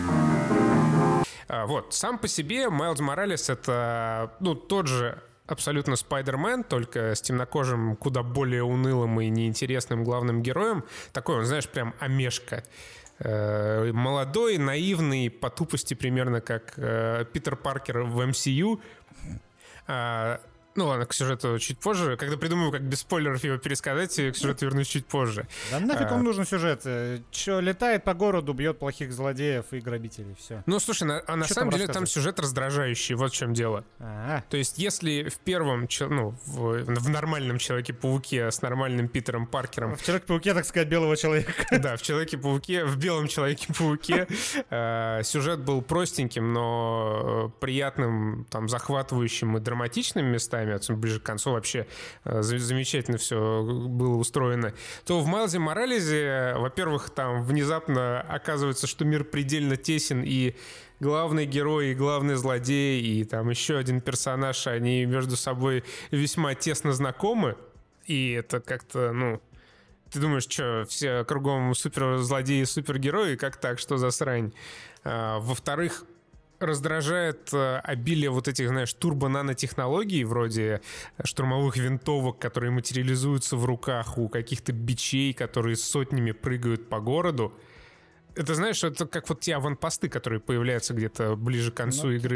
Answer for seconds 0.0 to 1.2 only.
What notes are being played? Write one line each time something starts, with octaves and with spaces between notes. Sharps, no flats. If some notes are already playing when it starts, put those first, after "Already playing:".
Already playing: F2
D#3 A#3 D#4
C2
A#2 G#3 C4 D#4
D#2
C#3 F3 C4